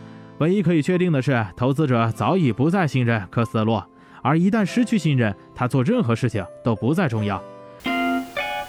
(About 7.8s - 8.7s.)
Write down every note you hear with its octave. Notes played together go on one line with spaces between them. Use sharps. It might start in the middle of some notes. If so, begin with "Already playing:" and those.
C4 F4 G#4 A#4 F5
D5 F#5 G#5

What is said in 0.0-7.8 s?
唯一可以确定的是，投资者早已不再信任科斯特洛，而一旦失去信任，他做任何事情都不再重要。